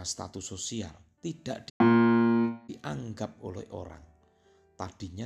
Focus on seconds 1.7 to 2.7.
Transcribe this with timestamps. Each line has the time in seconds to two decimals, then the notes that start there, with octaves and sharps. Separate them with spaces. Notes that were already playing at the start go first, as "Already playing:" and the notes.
1.80 A#2